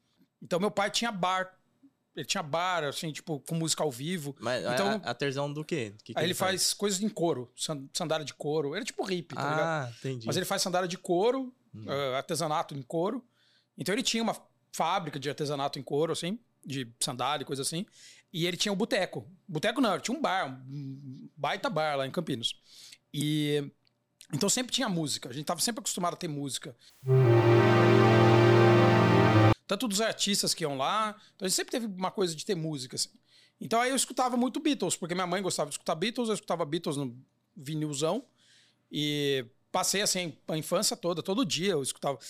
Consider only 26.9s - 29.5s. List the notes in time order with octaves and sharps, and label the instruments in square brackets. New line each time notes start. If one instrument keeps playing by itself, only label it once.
[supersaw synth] G2 F3 A3 D#4 G4 [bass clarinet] C3
[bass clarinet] A#2
A#2
A#2
A2